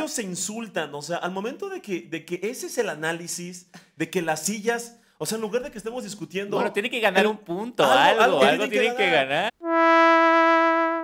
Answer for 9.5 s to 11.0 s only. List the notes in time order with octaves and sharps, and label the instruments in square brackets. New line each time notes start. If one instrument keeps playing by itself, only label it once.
[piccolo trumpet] E4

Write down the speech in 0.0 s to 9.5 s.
ellos se insultan, o sea, al momento de que, de que ese es el análisis, de que las sillas, o sea, en lugar de que estemos discutiendo... bueno, tiene que ganar el- un punto, algo, algo, tienen que ganar.